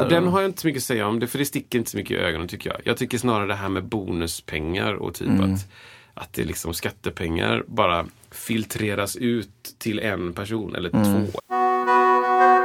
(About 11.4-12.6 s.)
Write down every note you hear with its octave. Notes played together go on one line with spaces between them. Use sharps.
B3 F#4
B3 F#4 B4
B3 F#4
C5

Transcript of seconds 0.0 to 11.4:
Och den har jag inte så mycket att säga om, det, för det sticker inte så mycket i ögonen tycker jag. Jag tycker snarare det här med bonuspengar och typ Mm. att, att det liksom skattepengar bara filtreras ut till en person eller två.